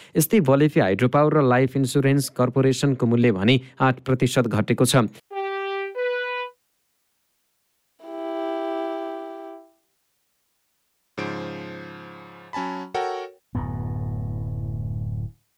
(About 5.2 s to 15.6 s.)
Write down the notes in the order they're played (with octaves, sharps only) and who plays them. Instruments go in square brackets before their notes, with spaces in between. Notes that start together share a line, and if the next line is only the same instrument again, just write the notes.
[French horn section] G4
B4
[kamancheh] E4 G4
[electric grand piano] G#2 C#3 F3 C5 D7
F#3 C#4 G#5 A5 B5
F#4 A4 A#4 C#5 F#5 G5
[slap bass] D1 F#2 A2 B3